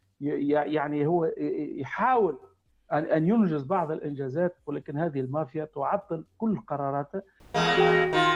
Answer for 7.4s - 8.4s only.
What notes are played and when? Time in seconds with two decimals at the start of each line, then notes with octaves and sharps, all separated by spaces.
7.54 E2 G#3 A#3
7.77 F#4 G#4 G5
8.13 D#3 F4